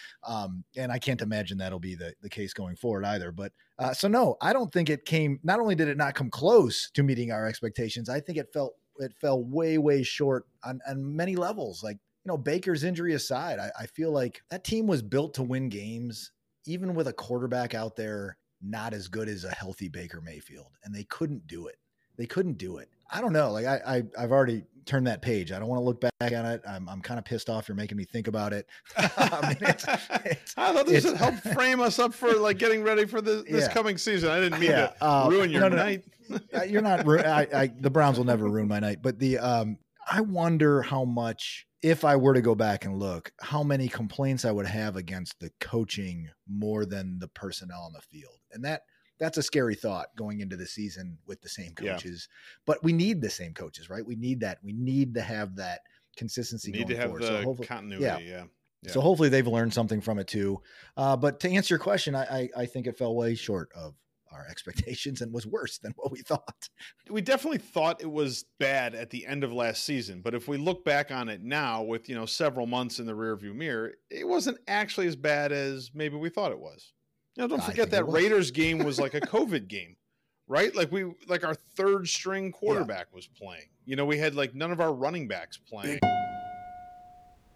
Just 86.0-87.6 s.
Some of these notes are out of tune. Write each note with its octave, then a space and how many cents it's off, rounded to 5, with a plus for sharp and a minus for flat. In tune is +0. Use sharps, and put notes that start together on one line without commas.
F#5 -45